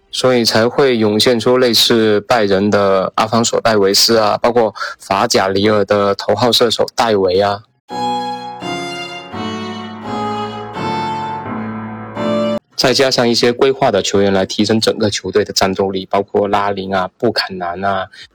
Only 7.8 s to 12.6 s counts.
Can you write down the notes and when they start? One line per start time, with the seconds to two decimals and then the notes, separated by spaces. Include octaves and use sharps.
7.90 B2 F#3 B3 G#5
8.61 F#2 C#3 F3 F5
9.32 G#2 F#3 A3 F#4
10.03 A1 A2 G#3 C#4 G#4
10.74 G#1 F#2 D3 F3 A3 A4
11.45 A1 A2 G#3
12.16 A2 F3 A3 D4 D5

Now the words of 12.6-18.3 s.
再加上一些规划的球员来提升整个球队的战斗力，包括拉林啊、布坎南啊。